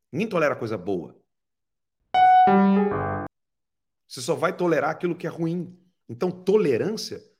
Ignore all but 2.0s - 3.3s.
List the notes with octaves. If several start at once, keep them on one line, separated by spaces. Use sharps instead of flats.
F#5
G3
G#4
G1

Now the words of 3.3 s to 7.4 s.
Você só vai tolerar aquilo que é ruim. Então, tolerância